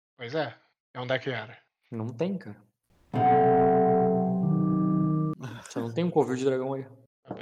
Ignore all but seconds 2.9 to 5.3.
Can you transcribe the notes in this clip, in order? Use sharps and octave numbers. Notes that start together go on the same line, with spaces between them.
B1 C3 A4 E5 F#5
D#3 D6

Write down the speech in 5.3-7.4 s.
Você não tem um covil de dragão aí.